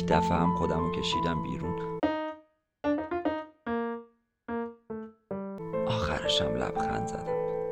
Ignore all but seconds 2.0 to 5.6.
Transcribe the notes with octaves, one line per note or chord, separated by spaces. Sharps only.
D#4
D4
D#4
F4
D#4
A#3
A#3
A3
G3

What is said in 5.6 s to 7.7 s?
آخرشم لبخند زدم.